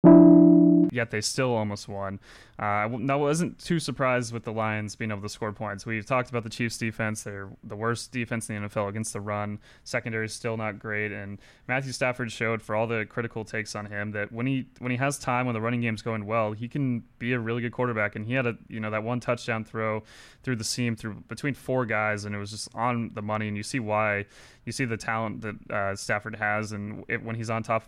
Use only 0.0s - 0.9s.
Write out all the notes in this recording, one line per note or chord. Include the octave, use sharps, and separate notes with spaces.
F3 D4 E4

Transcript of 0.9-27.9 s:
Yet they still almost won. Uh, I wasn't too surprised with the Lions being able to score points. We've talked about the Chiefs' defense; they're the worst defense in the NFL against the run. Secondary is still not great, and Matthew Stafford showed for all the critical takes on him that when he when he has time when the running game's going well, he can be a really good quarterback. And he had a you know that one touchdown throw through the seam through between four guys, and it was just on the money. And you see why you see the talent that uh, Stafford has, and it, when he's on top of